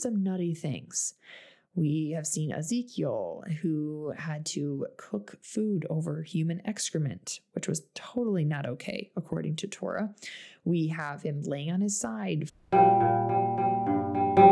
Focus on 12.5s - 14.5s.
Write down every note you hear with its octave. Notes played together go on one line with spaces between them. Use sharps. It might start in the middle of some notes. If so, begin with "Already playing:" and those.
A#2 G3
A#2
G3
G3
G2
G3
G3